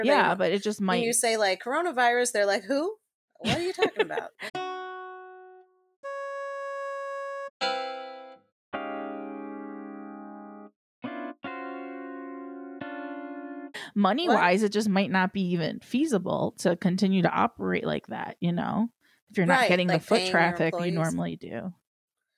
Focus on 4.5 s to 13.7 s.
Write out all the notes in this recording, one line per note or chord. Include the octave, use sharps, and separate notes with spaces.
F#4
C#5
C4 E4 B4 F5
G#3 C#4 D#4 G4 F5
B3 C#4 D4 E4 F4
C#4 F4 F#4 C5
C#4 D4 F4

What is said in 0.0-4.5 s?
Yeah, but it just when might you say like coronavirus, they're like, who? What are you talking about?